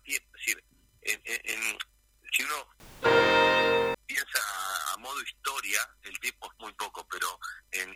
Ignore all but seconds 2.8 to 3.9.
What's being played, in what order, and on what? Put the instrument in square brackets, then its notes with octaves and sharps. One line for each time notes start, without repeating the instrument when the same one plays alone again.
[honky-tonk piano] F1 A#4 F6 [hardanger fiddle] D#4 [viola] C5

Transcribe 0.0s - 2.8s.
tiempo, es decir, en, en- si uno